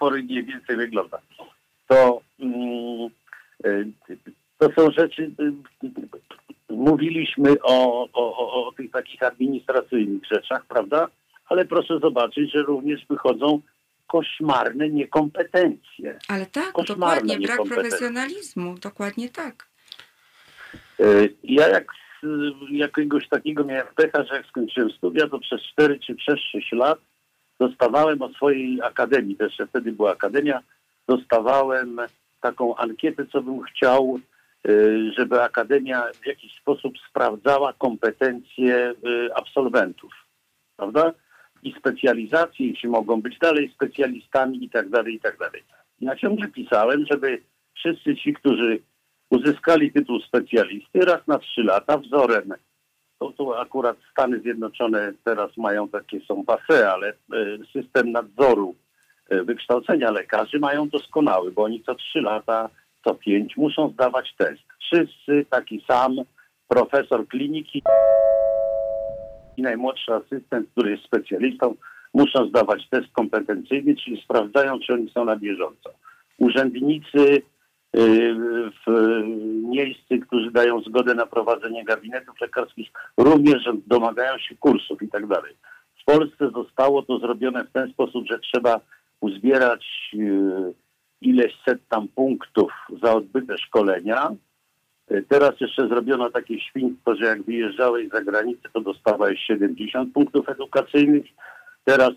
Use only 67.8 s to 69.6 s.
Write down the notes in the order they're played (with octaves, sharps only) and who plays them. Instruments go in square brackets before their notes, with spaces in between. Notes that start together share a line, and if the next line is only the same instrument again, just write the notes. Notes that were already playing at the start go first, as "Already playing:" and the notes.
[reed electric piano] C#5 E5